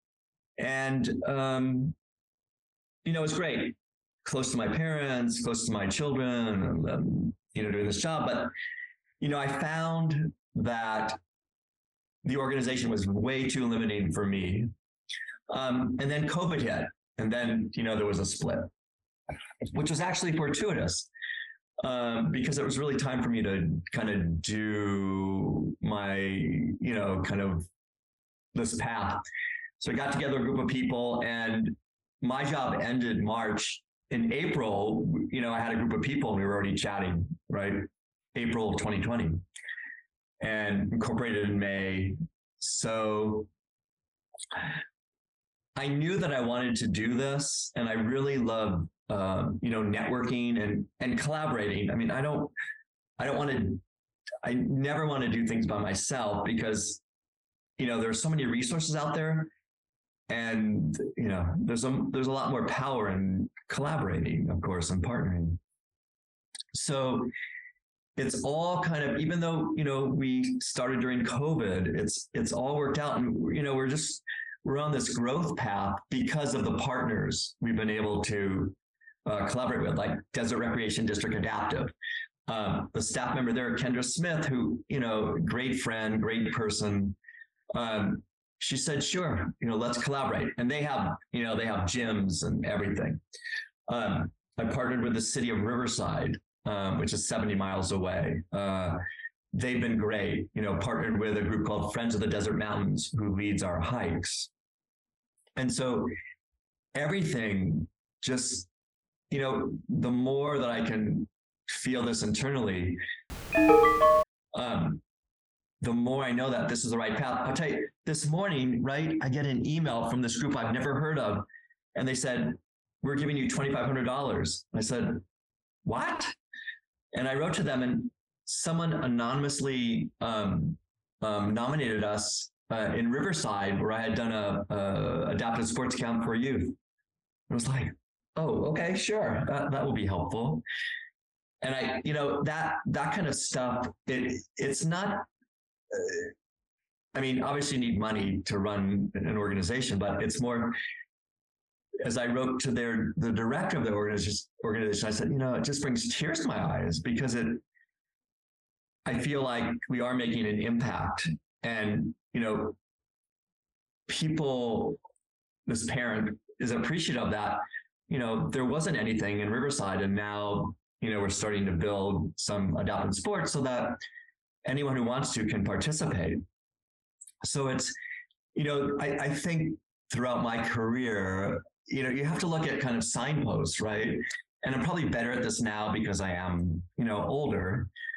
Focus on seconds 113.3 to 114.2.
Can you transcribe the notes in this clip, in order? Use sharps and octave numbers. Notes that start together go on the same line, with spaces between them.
D#4 E5 D#7
A4 A#4 G#5
D6 B6
D#5 C#6